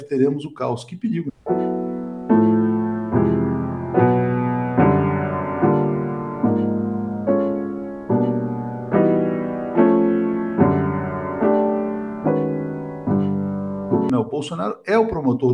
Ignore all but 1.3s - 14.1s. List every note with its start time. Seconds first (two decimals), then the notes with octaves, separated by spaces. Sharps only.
1.46 F#3 B3 E4 A4
2.29 A2 F3 A3
3.12 F2 C3 E3 G#3
3.94 B2 F#3 B3
4.78 F#2 D3 G3
5.61 D3 G3 A#3 D4 F4
6.43 G#2 F3 A#3 D#4
7.27 G#3 C#4 F4 A4 C#5
8.09 B2 G3 A#3 D4
8.92 E3 G3 B3 D#4 F#4
9.75 F3 A3 C#4
10.58 F#2 D3 G3
11.41 A3 D4 G4
12.24 D#3 G#3 C#4 F#4 B4
13.07 G2 D3 G3
13.91 C#3 F#3 A3